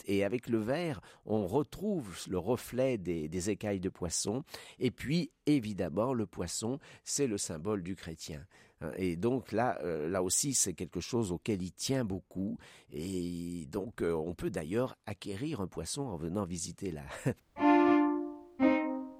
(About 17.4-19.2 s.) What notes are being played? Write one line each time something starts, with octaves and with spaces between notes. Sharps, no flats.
D4 F4
C4 D#4